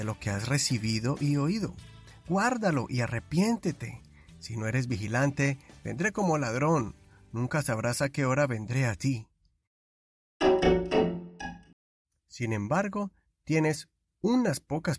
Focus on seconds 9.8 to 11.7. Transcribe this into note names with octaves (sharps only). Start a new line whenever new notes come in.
F#3 C#4 D#4 E4 G4 G#4
F3 F#3 A#3 D4 A4 F#5
A1 F2 A3 D#4
G#5